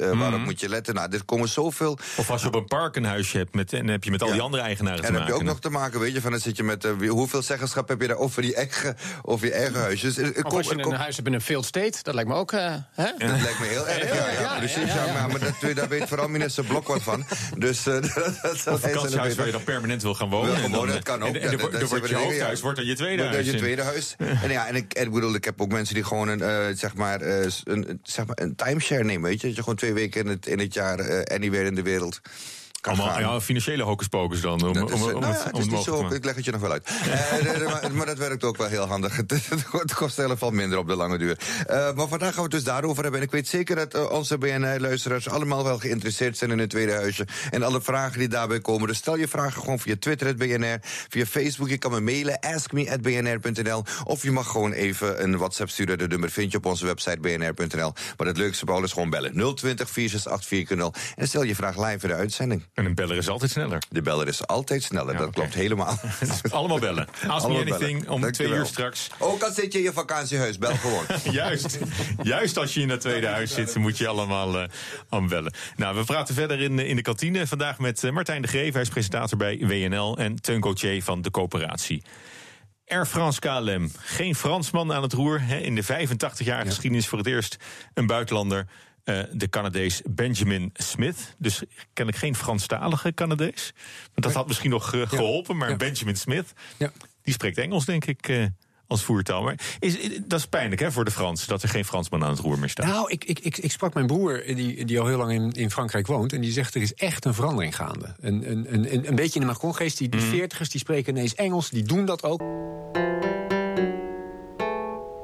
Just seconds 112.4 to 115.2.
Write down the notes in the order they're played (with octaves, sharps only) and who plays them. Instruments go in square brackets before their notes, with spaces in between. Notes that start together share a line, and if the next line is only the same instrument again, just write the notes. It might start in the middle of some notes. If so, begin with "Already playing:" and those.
Already playing: [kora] E3 [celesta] E4 A4 D5 F#5 A5
[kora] F3 [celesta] F#4 B4 E5 G#5 B5
[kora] G3
G3
[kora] F#3 [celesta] D4 F4 A#4
[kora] A3 [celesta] G#4 B4 E5 G#5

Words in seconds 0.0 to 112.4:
Eh, Waarop Mhm. moet je letten? Nou, er komen zoveel Of als je op een park een huisje hebt met, en dan heb je met al die andere eigenaren En te dan heb maken. je ook nog te maken, weet je, van dan zit je met eh, hoeveel zeggenschap heb je daar over je eigen, over je eigen huis. Dus, eh, Of kom- als je kom- een huis hebt in een field state, dat lijkt me ook. eh, hè? dat lijkt me heel erg, ja, ja, precies. Ja, maar, dat, daar weet vooral minister Blok wat van. Dus, dat, dat zal Een vakantiehuis waar je dan permanent wil gaan wonen. Wil en dan, dat kan ook. En, dat- wordt- dat je hoofdhuis wordt dan je tweede huis. je tweede huis. En ja, en ik, bedoel, ik heb ook mensen die gewoon een, eh, zeg maar, eh, een, zeg maar, een timeshare nemen, weet je. Dat je gewoon twee weken in het, in het jaar eh, anywhere in de wereld Allemaal ja, financiële hocuspocus dan. Om, Dat is, om, om nou het, ja, het om is het niet zo, ik leg het je nog wel uit. Eh, maar, maar dat werkt ook wel heel handig. Het, kost helemaal minder op de lange duur. Eh, maar vandaag gaan we het dus daarover hebben. En ik weet zeker dat eh, onze BNR-luisteraars allemaal wel geïnteresseerd zijn in het tweede huisje. En alle vragen die daarbij komen. Dus stel je vragen gewoon via Twitter, het BNR. Via Facebook, je kan me mailen, askme.bnr.nl. Of je mag gewoon even een WhatsApp sturen. De nummer vind je op onze website bnr.nl. Maar het leukste, Paul, is gewoon bellen. 020 468 4.0. En stel je vraag live in de uitzending. En een beller is altijd sneller. De beller is altijd sneller, dat klopt helemaal. Allemaal bellen. Ask me Allemaal anything bellen. om twee uur straks. Ook al zit je in je vakantiehuis, bel gewoon. juist, juist als je in dat tweede huis zit, moet je allemaal eh aan bellen. Nou, we praten verder in, in de kantine. Vandaag met eh, Martijn de Greef, hij is presentator bij WNL. En Teun Gauthier van de coöperatie. Air France KLM, geen Fransman aan het roer. Hè. In de 85-jarige geschiedenis voor het eerst een buitenlander. Eh, de Canadees Benjamin Smith. Dus kennelijk geen Franstalige Canadees. Want dat had misschien nog eh, geholpen. Maar Benjamin Smith, die spreekt Engels, denk ik, eh, als voertaal. Maar is, dat is pijnlijk hè, voor de Fransen, dat er geen Fransman aan het roer meer staat. Nou, ik, ik, ik, ik sprak mijn broer, die, die al heel lang in, in Frankrijk woont. En die zegt er is echt een verandering gaande. Een, een, een, een- beetje in de Macron-geest. Die, die veertigers die spreken ineens Engels. Die doen dat ook.